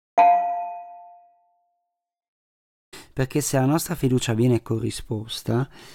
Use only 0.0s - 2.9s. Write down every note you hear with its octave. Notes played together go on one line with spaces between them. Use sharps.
F5 A5